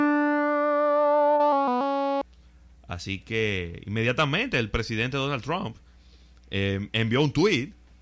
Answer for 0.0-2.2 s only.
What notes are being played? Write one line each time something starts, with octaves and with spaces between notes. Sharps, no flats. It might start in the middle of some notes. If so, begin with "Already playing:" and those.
Already playing: D4
D4
C#4
B3
C#4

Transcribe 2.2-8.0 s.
Así que inmediatamente el presidente Donald Trump eh, envió un tweet.